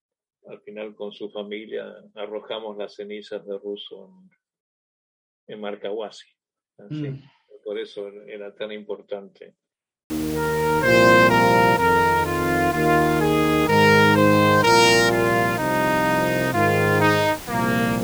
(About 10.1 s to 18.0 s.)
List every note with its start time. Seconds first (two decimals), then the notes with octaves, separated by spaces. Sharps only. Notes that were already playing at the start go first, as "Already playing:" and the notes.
Already playing: D#2 D#3
10.35 A#4
10.82 C2 A#2 F3 C5
11.30 A#4
11.78 F2 D#3 A#4
12.25 F4
12.73 D#2 D#3 F4
13.21 G#4
13.68 G#2 D#3 A#4
14.15 C5
14.63 C2 A#2 F3 A#4
15.11 F4
15.58 C2 C3 F3 D#4
16.53 G#2 D#3 F4
17.01 D#4
17.48 C2 A#2 F3 A#3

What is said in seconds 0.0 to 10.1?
al final con su familia, arrojamos las cenizas de Russo en, en Marcahuasi. Así, Mm. Por eso era tan importante.